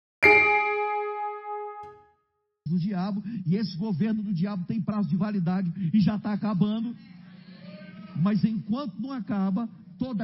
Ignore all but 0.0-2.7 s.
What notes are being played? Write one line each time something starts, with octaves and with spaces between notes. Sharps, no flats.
G#4 C7 D7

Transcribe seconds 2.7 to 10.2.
do diabo, e esse governo do diabo tem prazo de validade e já está acabando. Mas enquanto não acaba, toda